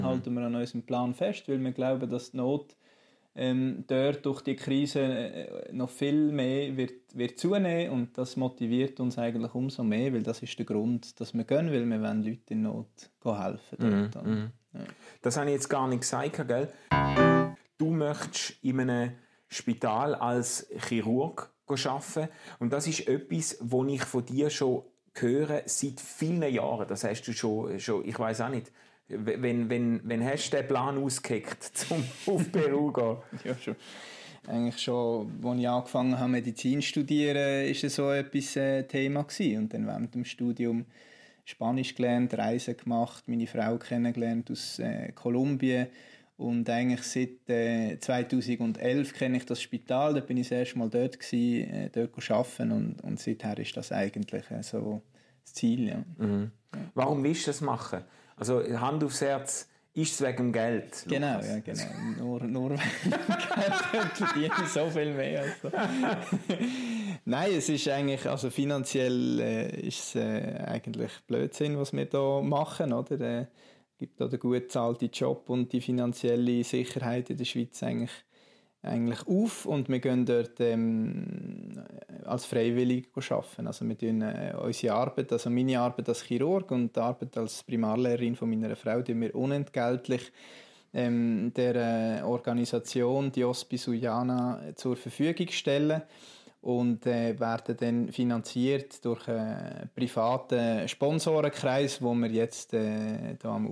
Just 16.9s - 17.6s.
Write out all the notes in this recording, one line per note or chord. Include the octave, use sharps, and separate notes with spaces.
C#2
C3 E3 D5